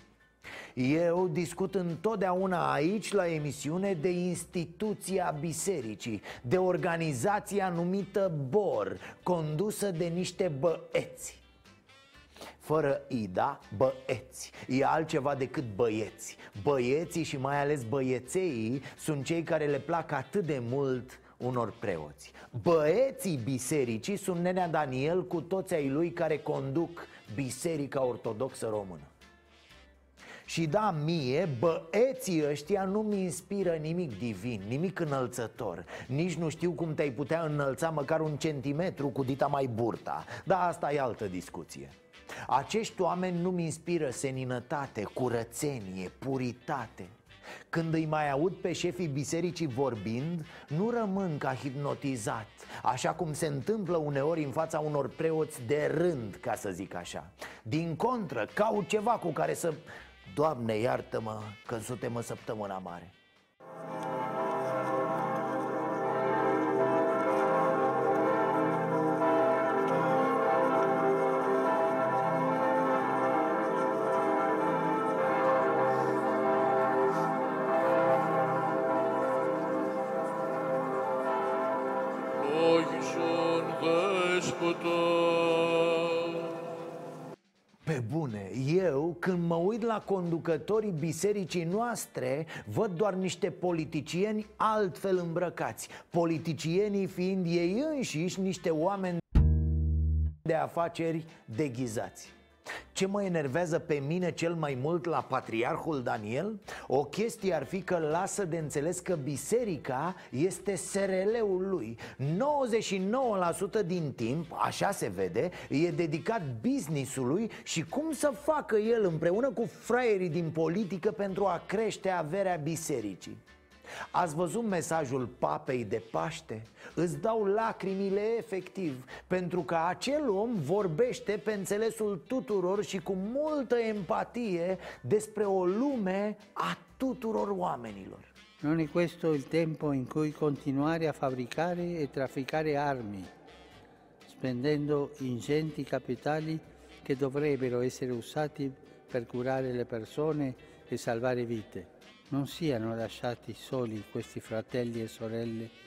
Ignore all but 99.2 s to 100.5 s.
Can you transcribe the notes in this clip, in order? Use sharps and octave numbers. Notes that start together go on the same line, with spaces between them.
D#2 E4